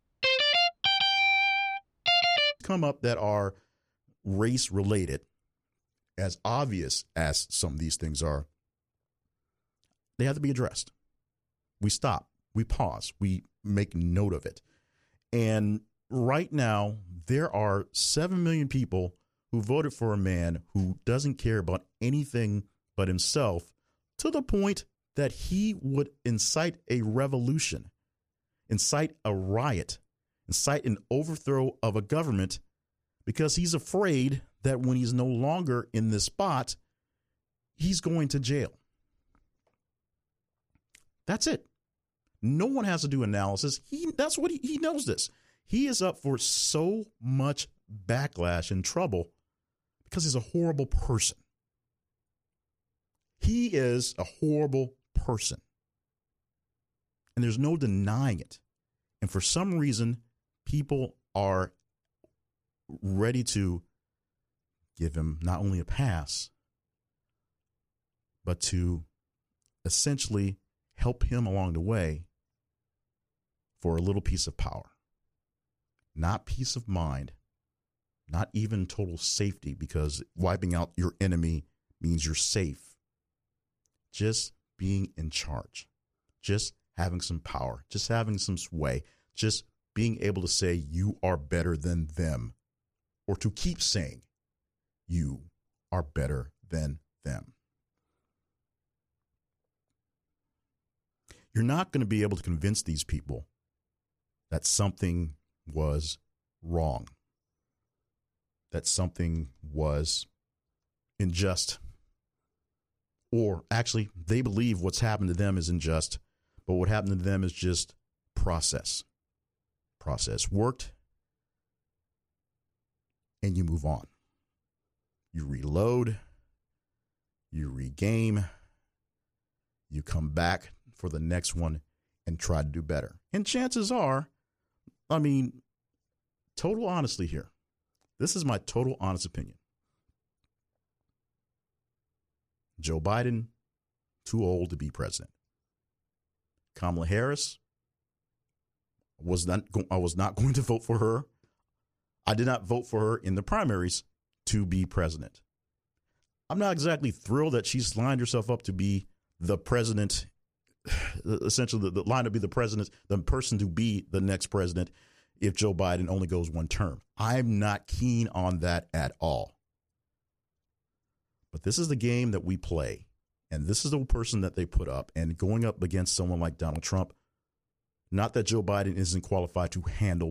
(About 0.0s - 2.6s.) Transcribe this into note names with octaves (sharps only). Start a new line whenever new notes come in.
C5
D5
F5
G5
G5
F5
F5
D5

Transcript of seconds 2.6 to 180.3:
come up that are race related, as obvious as some of these things are, they have to be addressed. We stop, we pause, we make note of it. And right now, there are 7 million people who voted for a man who doesn't care about anything but himself to the point that he would incite a revolution incite a riot, incite an overthrow of a government because he's afraid that when he's no longer in this spot, he's going to jail. That's it. No one has to do analysis. He that's what he, he knows this. He is up for so much backlash and trouble because he's a horrible person. He is a horrible person. And there's no denying it. And for some reason, people are ready to give him not only a pass, but to essentially help him along the way for a little piece of power. Not peace of mind, not even total safety, because wiping out your enemy means you're safe. Just being in charge, just having some power, just having some sway, just being able to say you are better than them, or to keep saying you are better than them. You're not going to be able to convince these people that something was wrong, that something was unjust, or actually, they believe what's happened to them is unjust but what happened to them is just process. process worked, and you move on. You reload, you regame, you come back for the next one and try to do better. And chances are, I mean, total honesty here. This is my total honest opinion. Joe Biden, too old to be president. Kamala Harris was not I was not going to vote for her. I did not vote for her in the primaries to be president. I'm not exactly thrilled that she's lined herself up to be the president, essentially the, the line to be the president, the person to be the next president if Joe Biden only goes one term. I'm not keen on that at all. But this is the game that we play. And this is the person that they put up. And going up against someone like Donald Trump, not that Joe Biden isn't qualified to handle